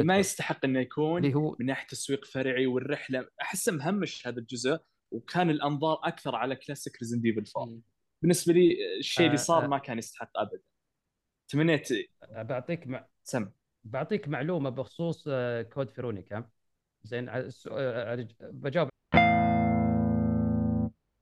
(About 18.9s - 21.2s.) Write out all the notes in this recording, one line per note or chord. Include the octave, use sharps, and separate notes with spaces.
E2 A2 F5